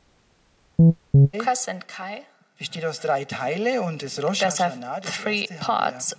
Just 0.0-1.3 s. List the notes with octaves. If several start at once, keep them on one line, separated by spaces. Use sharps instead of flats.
E3
C#3